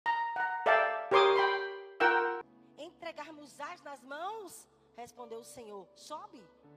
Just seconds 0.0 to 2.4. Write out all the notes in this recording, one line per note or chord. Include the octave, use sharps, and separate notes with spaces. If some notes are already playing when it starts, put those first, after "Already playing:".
A#5
F#5 A#5
A4 D5 E5 F5 G5 A5
G4 A#4 C#5 C6 D6 D#6
G5 B5 C6
F4 A#4 F#5 G5 E6